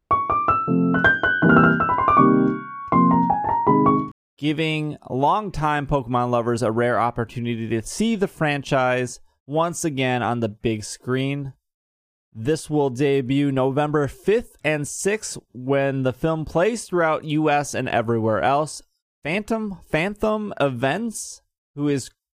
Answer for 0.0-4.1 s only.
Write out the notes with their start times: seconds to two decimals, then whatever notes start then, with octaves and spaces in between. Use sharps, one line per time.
0.11 C#6
0.30 D6
0.48 E6
0.67 C3 F3 A3
0.94 F#6
1.04 G6
1.23 F#6
1.42 C3 E3 G3 A#3 F#6
1.49 F6
1.57 E6
1.64 F6
1.80 E6
1.89 B5
1.98 C6
2.08 D6
2.17 C3 D#3 G3 A#3 C#6
2.92 C3 F3 A#3 C6
3.11 A#5
3.30 G#5
3.44 A5
3.49 A#5
3.67 C3 D#3 G#3 B5
3.86 C#6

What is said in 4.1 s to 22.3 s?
giving longtime Pokemon lovers a rare opportunity to see the franchise once again on the big screen. This will debut November 5th and 6th when the film plays throughout US and everywhere else. Fathom Fathom Events, who is